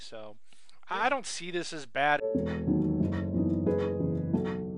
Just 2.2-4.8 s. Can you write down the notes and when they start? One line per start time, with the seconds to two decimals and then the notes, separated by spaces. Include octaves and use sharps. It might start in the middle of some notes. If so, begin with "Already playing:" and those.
Already playing: A4 C#5
2.35 E1
2.67 D#2 D#3 F#3
3.00 F#1
3.34 F#2 E3 B3 D#4
3.66 F#1 G#4 B4
4.00 E2 C#3 E3
4.33 B1 A4